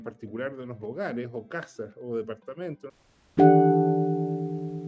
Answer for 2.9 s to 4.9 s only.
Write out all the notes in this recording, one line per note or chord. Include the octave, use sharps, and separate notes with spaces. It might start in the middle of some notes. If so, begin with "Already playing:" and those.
D#3 E3 D4 G4 A4 F#5